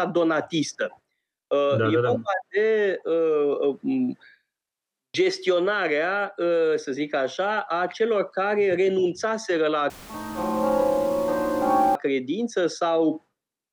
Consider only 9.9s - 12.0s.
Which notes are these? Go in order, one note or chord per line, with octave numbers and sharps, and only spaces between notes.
A3 D#4
A2 F3 F#3
C#4 C5 A#5
A#3 B4
D3 D4 D#4 C5
F#3 A3 C#4 G5